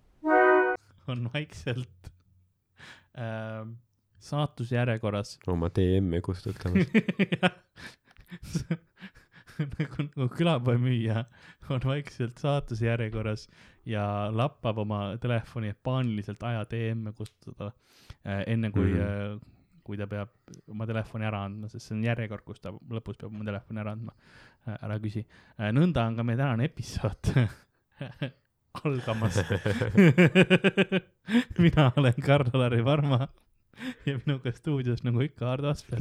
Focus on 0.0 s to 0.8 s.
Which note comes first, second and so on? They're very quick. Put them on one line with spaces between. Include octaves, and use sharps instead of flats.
D#4 F#4 B4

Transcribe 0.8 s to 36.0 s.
on vaikselt äh, saatuse järjekorras oma DM-e kustutamas. nagu, nagu külapoe müüja on vaikselt saatuse järjekorras ja lappab oma telefoni, et paaniliselt aja DM-e kustutada äh, enne kui mm. äh, kui ta peab oma telefoni ära andma, sest see on järjekord, kus ta lõpus peab oma telefoni ära andma. ära küsi. nõnda on ka meie tänane episood algamas. mina olen Karl-Lari Varma ja minuga stuudios nagu ikka Hardo Asper.